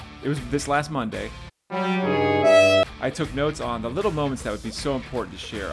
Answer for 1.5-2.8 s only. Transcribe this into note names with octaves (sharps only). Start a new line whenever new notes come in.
F#3 G3
G2 C#3 D#4 G#4 C#5
G2 D5 E5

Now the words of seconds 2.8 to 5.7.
I took notes on the little moments that would be so important to share.